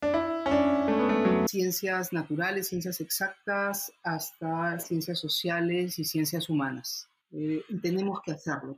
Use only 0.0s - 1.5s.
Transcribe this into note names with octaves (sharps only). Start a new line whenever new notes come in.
D4
E4
C#4
D4
A3
B3
A3
F#3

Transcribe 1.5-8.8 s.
ciencias naturales, ciencias exactas, hasta ciencias sociales y ciencias humanas. Eh, y tenemos que hacerlo,